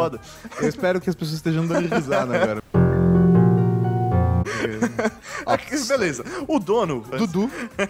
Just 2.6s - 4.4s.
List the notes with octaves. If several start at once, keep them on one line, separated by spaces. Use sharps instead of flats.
F1
A6
F#4
A#2
A#4
F#5
F2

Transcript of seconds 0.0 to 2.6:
foda. Eu espero que as pessoas estejam dando risada agora.